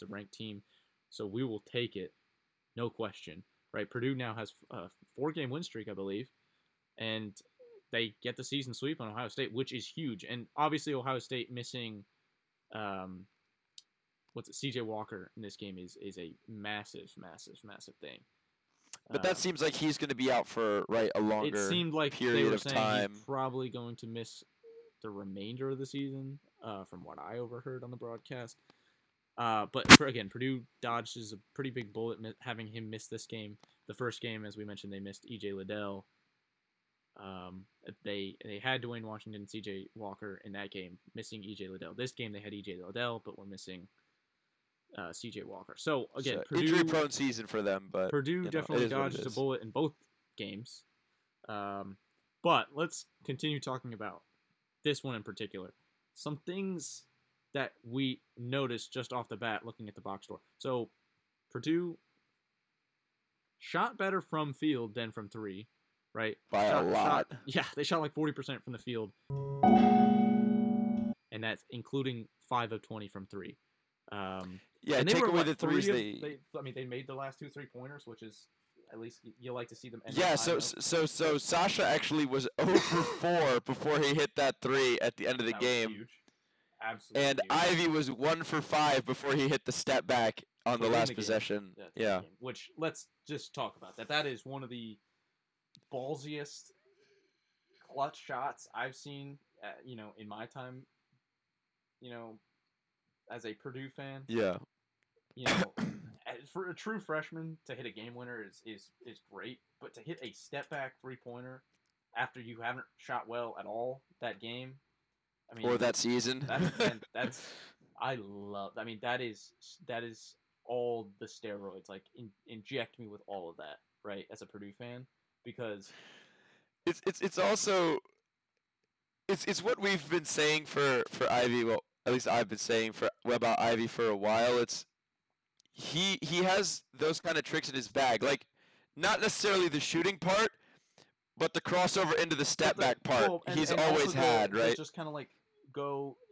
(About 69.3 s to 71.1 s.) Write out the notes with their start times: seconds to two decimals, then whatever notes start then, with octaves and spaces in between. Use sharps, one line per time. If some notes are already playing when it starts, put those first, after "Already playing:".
Already playing: C#3
69.63 A#2 G#3 F#5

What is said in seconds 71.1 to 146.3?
and that's including 5 of 20 from three. Um, Yeah, and they take were, away what, the threes. three of- They, I mean, they made the last two three pointers, which is at least you like to see them. end yeah. So so so Sasha actually was over four before he hit that three at the end of the That game. Absolutely. and huge. Ivey was one for five before he hit the step back on the last the possession. That's Yeah. Which let's just talk about that. That is one of the ballsiest clutch shots I've seen. Uh, you know, in my time. You know, as a Purdue fan, Yeah. You know, for a true freshman to hit a game winner is is is great, but to hit a step back three pointer after you haven't shot well at all that game, I mean, Or that season. that's that's I love. I mean, that is that is all the steroids. Like, in, inject me with all of that, right? As a Purdue fan, because it's it's it's also it's it's what we've been saying for for Ivey. Well, at least I've been saying for about Ivey for a while. It's he he has those kind of tricks in his bag. Like not necessarily the shooting part, But the crossover into the step the- back part, well, and- he's and always had, right? Just kind of like go